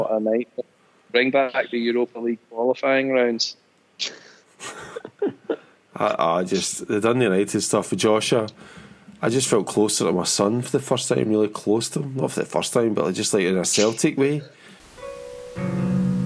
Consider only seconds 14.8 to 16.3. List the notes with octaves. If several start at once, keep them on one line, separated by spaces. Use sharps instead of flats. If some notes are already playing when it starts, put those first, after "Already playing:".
B4 C#5
A#1 E2 C#3 F#3 C#5 C#7
C2 C3 B3